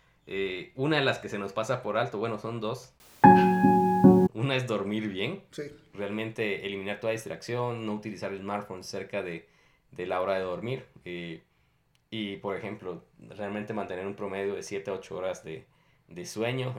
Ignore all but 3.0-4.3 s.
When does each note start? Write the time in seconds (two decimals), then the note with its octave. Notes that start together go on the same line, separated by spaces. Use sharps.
3.24 F#3 G#5
3.63 F#3
4.04 F#3